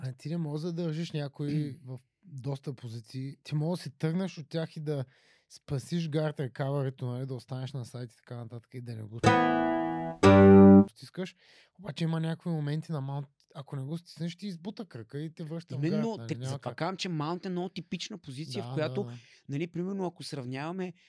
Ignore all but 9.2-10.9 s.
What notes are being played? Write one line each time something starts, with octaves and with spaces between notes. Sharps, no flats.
E3 B3
G2 G3 D4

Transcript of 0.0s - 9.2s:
А ти не можеш да държиш някой в доста позиции. Ти можеш да се тръгнеш от тях и да спасиш гард рекаварито, нали, да останеш на сайт и така нататък и да не го